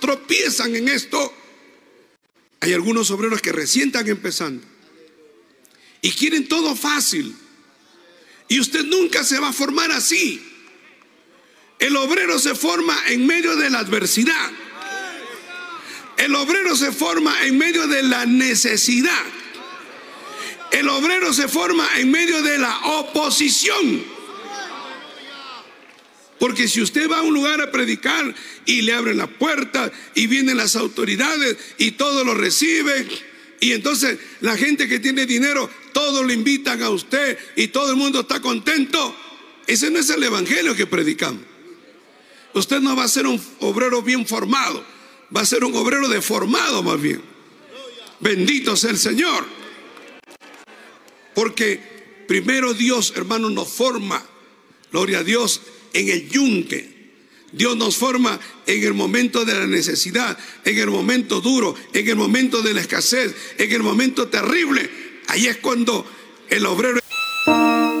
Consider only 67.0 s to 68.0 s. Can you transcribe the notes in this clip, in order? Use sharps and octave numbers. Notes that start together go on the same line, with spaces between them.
E6
A#3 D#4 A#5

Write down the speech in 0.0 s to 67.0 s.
tropiezan en esto. Hay algunos obreros que recién están empezando y quieren todo fácil. Y usted nunca se va a formar así. El obrero se forma en medio de la adversidad. El obrero se forma en medio de la necesidad. El obrero se forma en medio de la oposición. Porque si usted va a un lugar a predicar y le abren la puerta y vienen las autoridades y todo lo recibe, y entonces la gente que tiene dinero, todos le invitan a usted y todo el mundo está contento, ese no es el evangelio que predicamos. Usted no va a ser un obrero bien formado, va a ser un obrero deformado más bien. Bendito sea el Señor. Porque primero Dios, hermano, nos forma. Gloria a Dios en el yunque. Dios nos forma en el momento de la necesidad, en el momento duro, en el momento de la escasez, en el momento terrible. Ahí es cuando el obrero